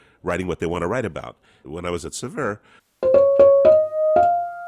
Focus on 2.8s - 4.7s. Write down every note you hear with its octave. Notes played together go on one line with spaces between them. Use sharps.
C5
C#5
C#5
D#5
F5